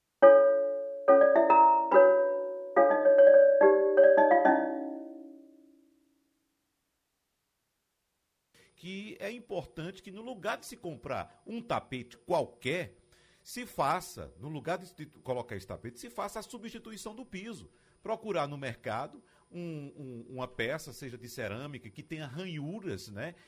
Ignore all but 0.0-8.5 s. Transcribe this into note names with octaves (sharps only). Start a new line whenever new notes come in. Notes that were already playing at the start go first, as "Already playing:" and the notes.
D4 F4 A4 C#5
C#4 F4 A4 C#5
D5
E4 E5
A#4 A#5
D4 F#4 A#4 B4 C#5 B5
D4 F4 A4 C#5 F5
D#4 D#5
C#5
C#5
D5
C#5
D#4 G4 B4 D5
C#5
D5
D#4 D#5
F4 F5
C#4 D#4 E4 D#5